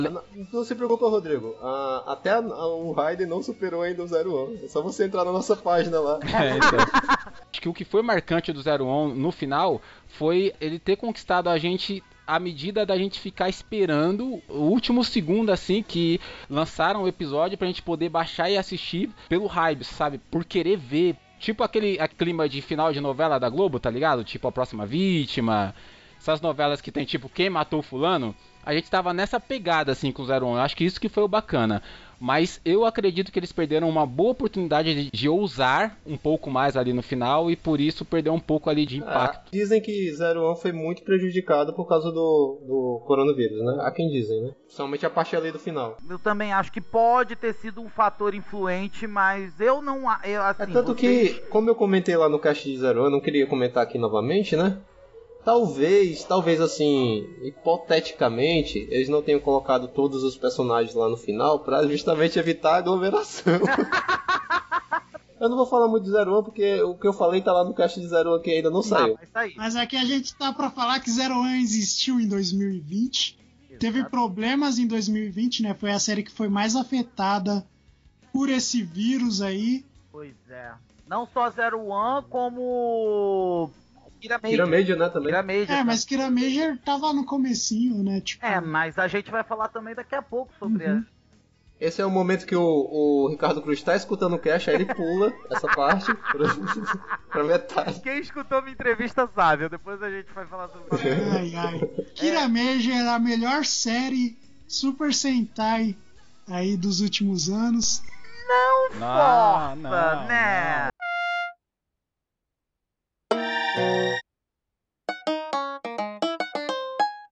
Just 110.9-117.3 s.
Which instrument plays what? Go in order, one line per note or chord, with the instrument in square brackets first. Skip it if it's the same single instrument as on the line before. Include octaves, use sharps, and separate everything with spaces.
[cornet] F5
[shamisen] A#3 E4 [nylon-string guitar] D#4 [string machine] G5 A#5 A6
[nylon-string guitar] B2 B4 F5 [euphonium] F#3 [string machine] A#6
[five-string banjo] F#5
D#4
C#4
A#3
G#3
E4
F#5
D4
C5
G#5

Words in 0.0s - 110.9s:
Não, não, se preocupa, Rodrigo. Ah, até a, a, o Raiden não superou ainda o Zero One. É só você entrar na nossa página lá. É, então. acho que o que foi marcante do Zero One no final foi ele ter conquistado a gente à medida da gente ficar esperando o último segundo assim que lançaram o episódio pra gente poder baixar e assistir pelo hype, sabe? Por querer ver. Tipo aquele clima de final de novela da Globo, tá ligado? Tipo a próxima vítima. Essas novelas que tem tipo quem matou fulano. A gente tava nessa pegada assim com o 01. Eu acho que isso que foi o bacana. Mas eu acredito que eles perderam uma boa oportunidade de, de ousar um pouco mais ali no final e por isso perdeu um pouco ali de é, impacto. É, dizem que Zero One foi muito prejudicado por causa do, do coronavírus, né? Há quem dizem, né? Somente a parte ali do final. Eu também acho que pode ter sido um fator influente, mas eu não. Eu, assim, é tanto vocês... que, como eu comentei lá no cast de Zero One, eu não queria comentar aqui novamente, né? Talvez, talvez assim, hipoteticamente, eles não tenham colocado todos os personagens lá no final para justamente evitar aglomeração. eu não vou falar muito de Zero One porque o que eu falei tá lá no cast de Zero One que ainda não saiu. Mas aqui a gente tá para falar que Zero One existiu em 2020. Exato. Teve problemas em 2020, né? Foi a série que foi mais afetada por esse vírus aí. Pois é. Não só Zero One, como Kira Major. Kira Major, né, também. Kira Major, é, tá. mas Kira Major tava no comecinho, né? Tipo... É, mas a gente vai falar também daqui a pouco sobre uhum. a... Esse é o momento que o, o Ricardo Cruz está escutando o cast, aí ele pula essa parte pra, pra metade. Quem escutou minha entrevista sabe, depois a gente vai falar sobre Ai, ai. Kira é. Major é a melhor série Super Sentai aí dos últimos anos. Não, não não, né?